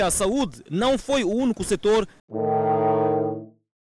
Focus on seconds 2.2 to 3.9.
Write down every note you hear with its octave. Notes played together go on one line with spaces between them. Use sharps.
A2 D#3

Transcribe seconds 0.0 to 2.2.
a saúde não foi o único setor